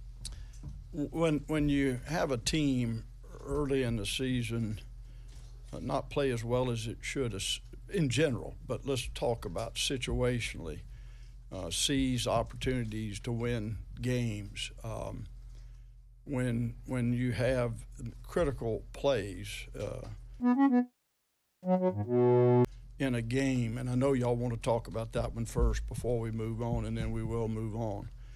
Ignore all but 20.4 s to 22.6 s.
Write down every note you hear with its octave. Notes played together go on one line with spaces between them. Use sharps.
B3
C#4
B3
F#3
F#3
G#2
B2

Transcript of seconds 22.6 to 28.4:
in a game, and I know y'all want to talk about that one first before we move on, and then we will move on.